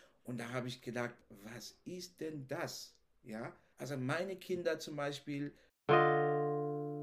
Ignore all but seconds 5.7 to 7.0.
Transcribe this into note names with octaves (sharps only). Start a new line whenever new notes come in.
D3 F4 D#5